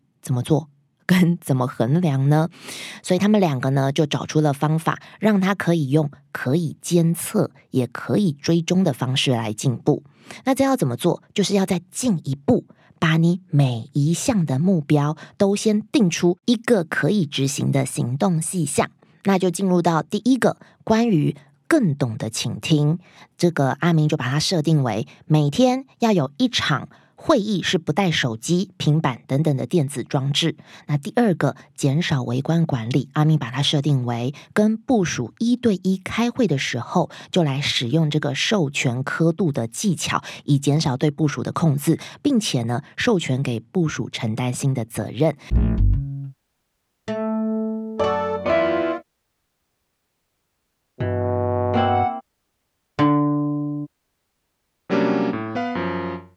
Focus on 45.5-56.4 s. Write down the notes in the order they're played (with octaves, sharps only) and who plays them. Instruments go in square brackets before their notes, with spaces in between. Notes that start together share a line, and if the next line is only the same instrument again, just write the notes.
[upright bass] A#1 A2
G1
C#3
[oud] A3
[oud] F#2 F#4 [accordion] A4 [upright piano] D5
[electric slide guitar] B3 E4 [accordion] F4 [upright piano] D5 E5
[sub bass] G2 [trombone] B2 [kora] E3
[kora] A#3 C4 E4 [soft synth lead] F#5
[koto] D3
[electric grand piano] C3 F#3 G3 A#3 C#4 D4
A2
B3 B4 F5
F#2 F3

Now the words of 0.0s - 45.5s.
怎么做怎么衡量呢？所以他们两个呢就找出了方法，让他可以用可以监测也可以追踪的方式来进步。那这要怎么做？就是要再进一步。把你每一项的目标都先定出一个可以执行的行动细项，那就进入到第一个关于更懂得倾听。这个阿明就把它设定为每天要有一场。会议是不带手机、平板等等的电子装置。那第二个，减少围观管理，阿明把它设定为跟部署一对一开会的时候，就来使用这个授权刻度的技巧，以减少对部署的控制，并且呢，授权给部署承担新的责任。